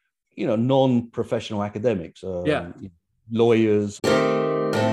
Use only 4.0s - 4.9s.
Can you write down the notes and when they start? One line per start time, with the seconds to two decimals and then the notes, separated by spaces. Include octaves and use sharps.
4.04 D#3 A3 C4 G4
4.73 A2 A3 C4